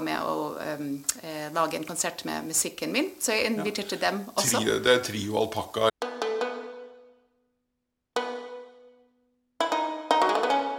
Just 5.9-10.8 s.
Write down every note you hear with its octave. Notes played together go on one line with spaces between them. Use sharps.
B3
A3
B3
B3
E4
D#4
D#4
F#3
G#3
A3
B3
C#4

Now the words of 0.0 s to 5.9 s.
med å um, lage en konsert med musikken min, så jeg inviterte ja. dem også. Tri, det er Trio Alpakka,